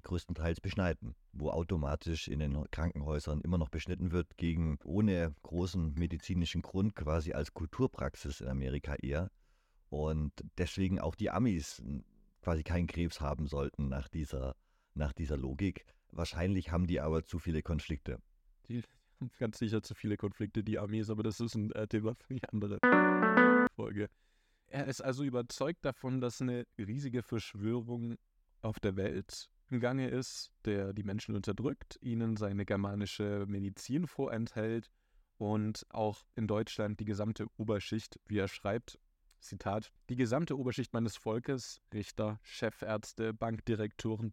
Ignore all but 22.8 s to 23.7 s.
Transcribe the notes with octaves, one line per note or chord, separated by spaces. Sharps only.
B3
F#3 D4
A3
B3